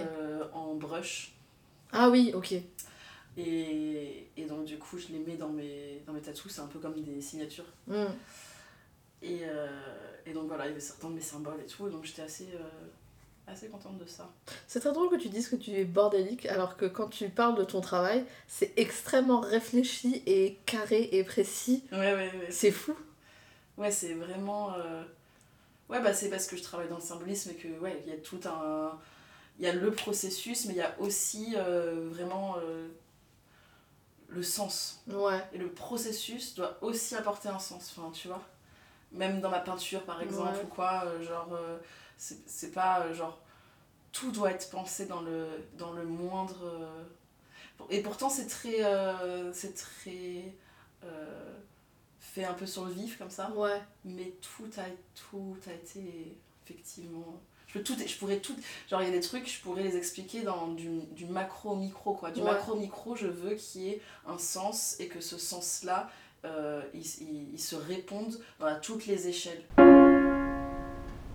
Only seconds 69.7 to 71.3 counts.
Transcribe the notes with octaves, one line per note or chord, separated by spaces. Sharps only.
C#4 F4